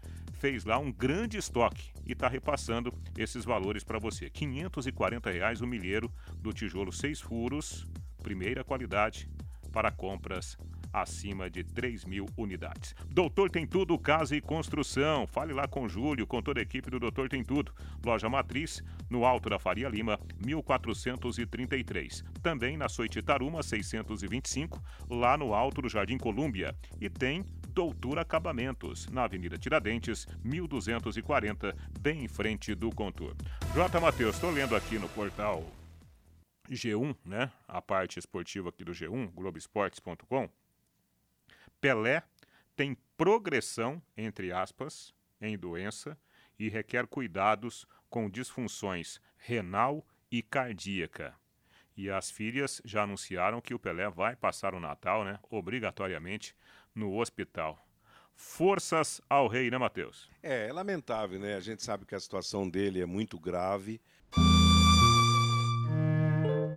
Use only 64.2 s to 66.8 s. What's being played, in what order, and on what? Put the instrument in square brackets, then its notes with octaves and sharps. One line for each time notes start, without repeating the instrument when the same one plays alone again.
[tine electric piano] E2 G3 [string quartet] D6
[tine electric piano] A#2
[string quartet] D#3
[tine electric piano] A4 C5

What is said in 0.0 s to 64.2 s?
fez lá um grande estoque e está repassando esses valores para você. 540 reais o milheiro do tijolo 6 furos, primeira qualidade, para compras acima de 3 mil unidades. Doutor Tem Tudo, Casa e Construção. Fale lá com Júlio, com toda a equipe do Doutor Tem Tudo. Loja Matriz, no Alto da Faria Lima, 1433. Também na Soititaruma, 625, lá no Alto do Jardim Colúmbia. E tem Doutor Acabamentos, na Avenida Tiradentes, 1240, bem em frente do Contour. J. Matheus, estou lendo aqui no portal G1, né? A parte esportiva aqui do G1, Globoesportes.com. Pelé tem progressão, entre aspas, em doença e requer cuidados com disfunções renal e cardíaca. E as filhas já anunciaram que o Pelé vai passar o Natal, né, obrigatoriamente, no hospital. Forças ao rei, né, Matheus? É, é lamentável, né? A gente sabe que a situação dele é muito grave.